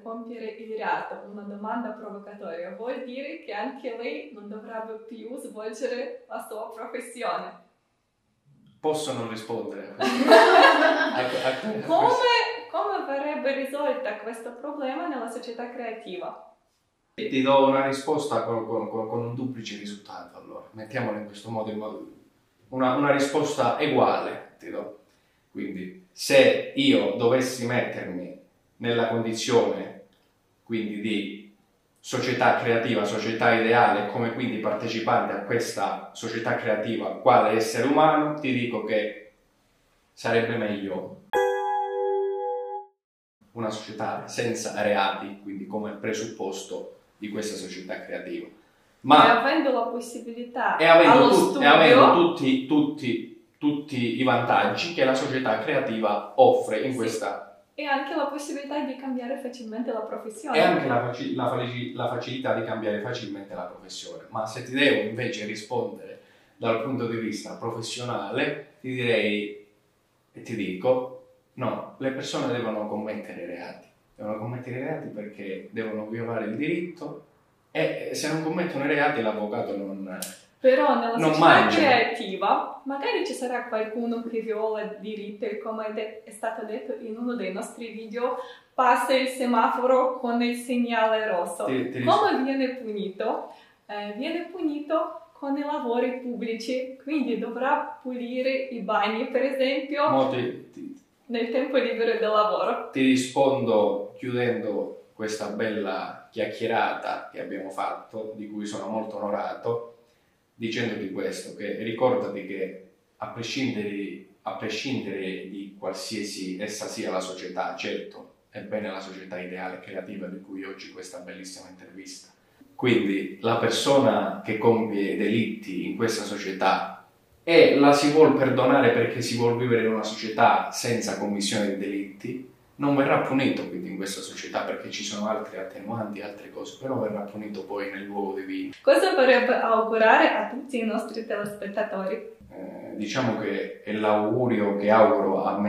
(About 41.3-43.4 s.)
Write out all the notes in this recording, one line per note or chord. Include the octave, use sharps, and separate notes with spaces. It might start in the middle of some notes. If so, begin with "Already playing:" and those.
G4 B4 G#5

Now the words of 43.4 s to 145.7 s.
una società senza reati, quindi come presupposto di questa società creativa. Ma e avendo la possibilità e avendo, tu, studio... e avendo tutti, tutti, tutti, i vantaggi che la società creativa offre in sì. questa e anche la possibilità di cambiare facilmente la professione. E anche la, faci- la, faci- la, facilità di cambiare facilmente la professione. Ma se ti devo invece rispondere dal punto di vista professionale, ti direi e ti dico, no, le persone devono commettere reati. Devono commettere reati perché devono violare il diritto e se non commettono i reati l'avvocato non però nella non società mangia. creativa magari ci sarà qualcuno che viola diritti, come è stato detto in uno dei nostri video, passa il semaforo con il segnale rosso. Ti, ti come viene punito? Eh, viene punito con i lavori pubblici, quindi dovrà pulire i bagni, per esempio, ti, nel tempo libero del lavoro. Ti rispondo chiudendo questa bella chiacchierata che abbiamo fatto, di cui sono molto onorato dicendoti questo, che ricordati che a prescindere, a prescindere di qualsiasi essa sia la società, certo, è bene la società ideale e creativa di cui oggi questa bellissima intervista. Quindi la persona che compie delitti in questa società e la si vuole perdonare perché si vuole vivere in una società senza commissione di delitti, non verrà punito quindi in questa società perché ci sono altre attenuanti, altre cose, però verrà punito poi nel luogo divino. Cosa vorrebbe augurare a tutti i nostri telespettatori? Eh, diciamo che è l'augurio che auguro a me